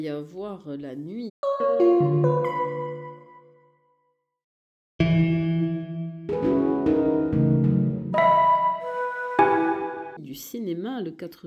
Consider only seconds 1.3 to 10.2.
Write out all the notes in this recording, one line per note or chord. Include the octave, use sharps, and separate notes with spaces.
C#5
A#3
F4
D3
B4
B5
E3
G#4 B4
C#4 E4 F#4
D#4 A#4
C#3 E3 A3
F#3
D#5 E5 B5
B4
E4 G4 G#5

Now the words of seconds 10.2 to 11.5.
du cinéma le 4